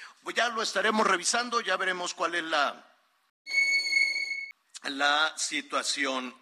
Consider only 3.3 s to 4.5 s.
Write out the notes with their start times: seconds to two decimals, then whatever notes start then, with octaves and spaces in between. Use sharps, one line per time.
3.51 C#7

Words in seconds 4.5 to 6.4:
la situación.